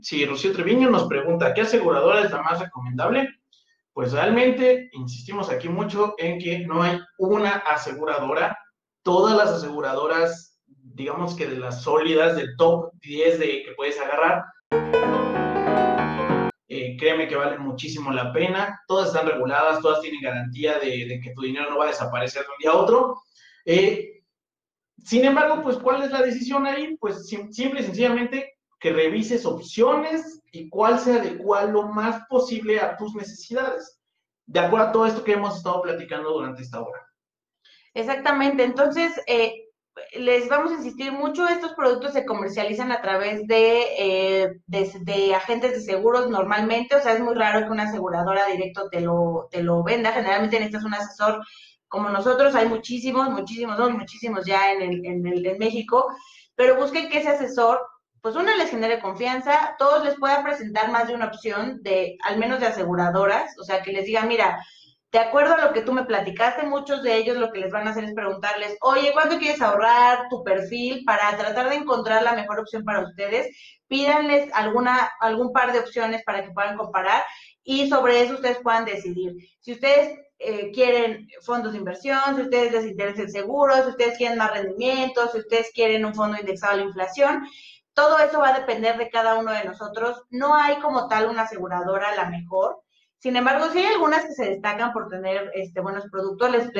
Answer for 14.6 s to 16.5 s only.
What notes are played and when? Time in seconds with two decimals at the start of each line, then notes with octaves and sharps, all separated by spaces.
14.71 D#2 A#4
14.93 B4
15.03 D#3 G#3 B3
15.13 C5
15.34 D#2 F#4
15.55 G4
15.66 D#3 G#3 B3
15.77 F#4
15.98 D#2
16.18 C5
16.29 C#3 F#3 A#3